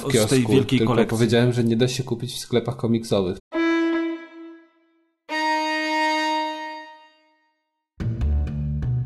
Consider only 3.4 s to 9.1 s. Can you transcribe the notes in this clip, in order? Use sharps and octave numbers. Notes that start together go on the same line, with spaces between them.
E4
D#4 A#5
A1 A#2
D2
D2
B2